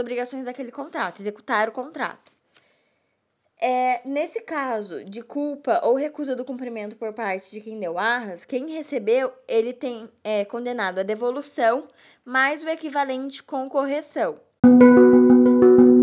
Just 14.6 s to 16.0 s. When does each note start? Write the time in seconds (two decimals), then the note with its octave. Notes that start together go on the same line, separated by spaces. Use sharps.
14.64 B3
14.81 B4
14.97 F#4
15.13 B3
15.30 B3
15.46 B4
15.62 F#4
15.78 B3